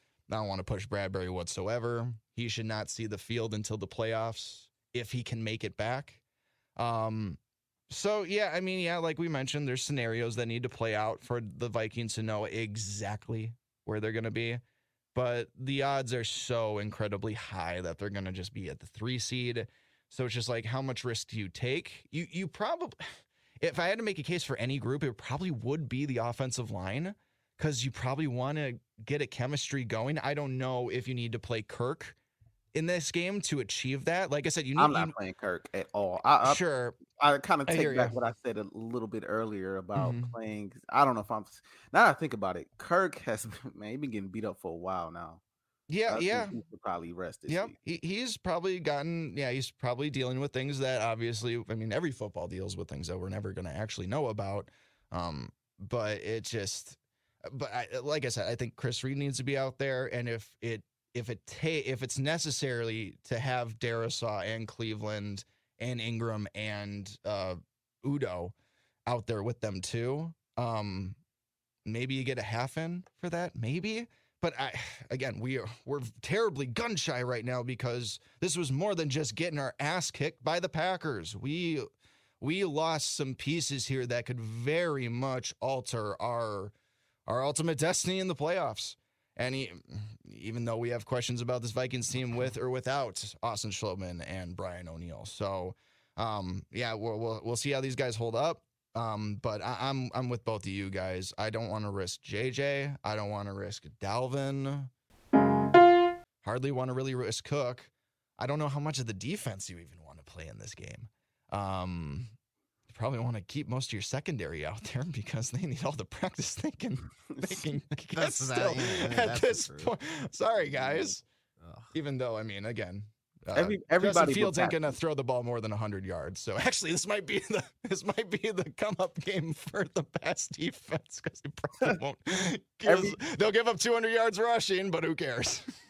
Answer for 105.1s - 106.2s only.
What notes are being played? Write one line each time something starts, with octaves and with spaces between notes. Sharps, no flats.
F#2 C#3 G#3
F4